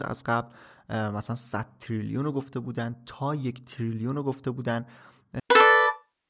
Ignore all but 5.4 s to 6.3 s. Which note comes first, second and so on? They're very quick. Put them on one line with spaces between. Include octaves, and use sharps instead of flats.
B4 A4 D5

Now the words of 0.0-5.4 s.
از قبل مثلا 100 تریلیون رو گفته بودن تا یک تریلیون رو گفته بودن.